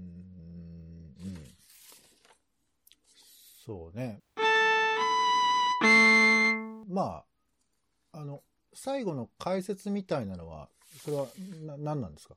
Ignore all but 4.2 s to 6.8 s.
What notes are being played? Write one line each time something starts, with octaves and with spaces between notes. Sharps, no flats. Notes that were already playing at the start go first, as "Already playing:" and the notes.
A4 A5
B5
A3 C7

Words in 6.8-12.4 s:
まあ、あの、最後の解説みたいなのは、それは、な、何なんですか？